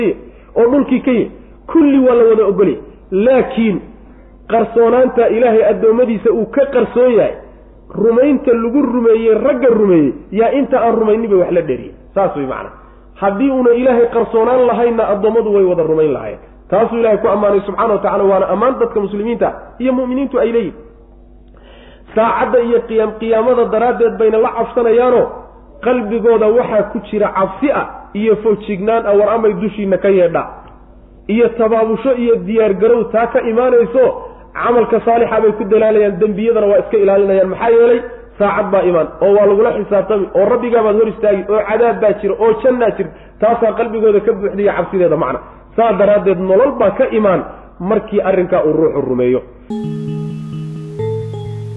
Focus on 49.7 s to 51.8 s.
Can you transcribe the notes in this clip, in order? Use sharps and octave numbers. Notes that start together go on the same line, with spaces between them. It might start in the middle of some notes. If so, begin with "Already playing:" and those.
Already playing: A3 G#4
D#3
D#3
D#3
D#3
D#3
A2 A4
A2
G#4
A2